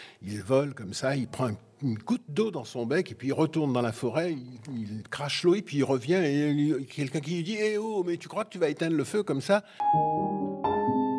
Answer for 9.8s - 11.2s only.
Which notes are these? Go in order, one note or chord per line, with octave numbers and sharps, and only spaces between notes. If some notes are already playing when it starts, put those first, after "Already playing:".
Already playing: G#5
D#3
G3
C#4
G#3 A5
C3